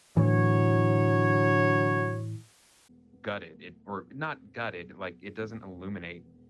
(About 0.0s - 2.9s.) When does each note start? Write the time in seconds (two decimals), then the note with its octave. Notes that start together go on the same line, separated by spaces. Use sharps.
0.17 A2 D3 E3 F#3 C#5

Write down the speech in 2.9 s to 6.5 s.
gutted, it or not gutted, like it doesn't illuminate